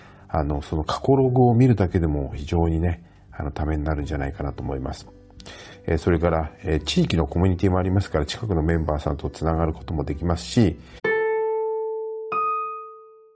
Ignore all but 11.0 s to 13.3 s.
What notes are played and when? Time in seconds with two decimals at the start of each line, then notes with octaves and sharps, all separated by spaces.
11.04 A4
12.32 D#6